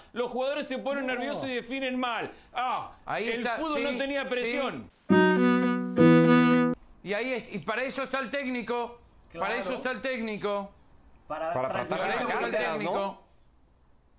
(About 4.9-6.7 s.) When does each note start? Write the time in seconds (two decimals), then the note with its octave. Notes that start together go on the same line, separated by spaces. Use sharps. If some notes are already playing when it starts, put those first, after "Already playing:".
5.10 F#3 D#4
5.39 B3
5.98 E3 B3
6.27 B3